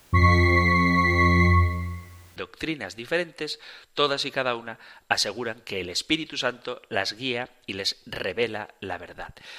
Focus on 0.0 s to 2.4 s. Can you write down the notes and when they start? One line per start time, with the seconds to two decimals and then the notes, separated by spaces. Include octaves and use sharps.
0.13 F2 C#6 B6 C7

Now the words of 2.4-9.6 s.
doctrinas diferentes, todas y cada una aseguran que el Espíritu Santo las guía y les revela la verdad.